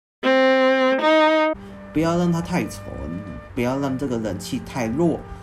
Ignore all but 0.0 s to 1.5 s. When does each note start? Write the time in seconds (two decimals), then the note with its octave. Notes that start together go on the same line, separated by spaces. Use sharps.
0.24 C4
1.01 D#4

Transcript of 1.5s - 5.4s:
不要让它太丑，不要让这个人气太弱。